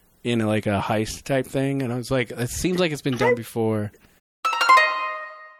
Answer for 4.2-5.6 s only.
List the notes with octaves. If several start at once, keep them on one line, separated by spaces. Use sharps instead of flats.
E6
A#5
F6
C6
D#5